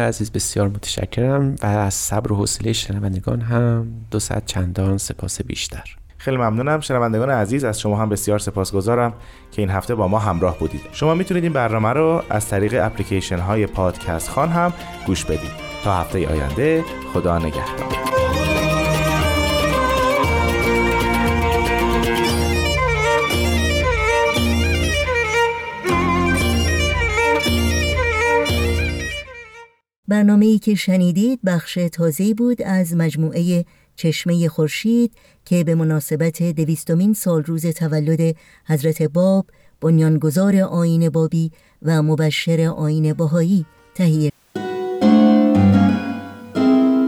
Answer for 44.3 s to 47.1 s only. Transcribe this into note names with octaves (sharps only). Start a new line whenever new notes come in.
F#4 B4
A3 D4 E4 C5 F#5
G2 G5
A#3 C#4 D#4
B4
C4 E4 G#4 A#4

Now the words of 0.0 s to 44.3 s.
عزیز بسیار متشکرم و از صبر و حوصله شنوندگان هم دو صد چندان سپاس بیشتر. خیلی ممنونم. شنوندگان عزیز از شما هم بسیار سپاسگزارم که این هفته با ما همراه بودید. شما می‌تونید این برنامه رو از طریق اپلیکیشن های پادکست خان هم گوش بدید. تا هفته آینده خدا نگهدار. برنامه ای که شنیدید بخش تازه بود از مجموعه چشمه خورشید که به مناسبت دویستمین سال روز تولد حضرت باب بنیانگذار آین بابی و مبشر آین باهایی تهیه